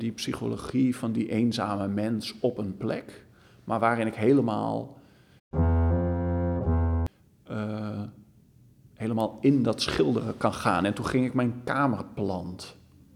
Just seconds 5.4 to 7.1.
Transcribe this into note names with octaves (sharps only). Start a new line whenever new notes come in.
E2
F2
E2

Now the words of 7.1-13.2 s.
uh, helemaal in dat schilderen kan gaan. En toen ging ik mijn kamerplant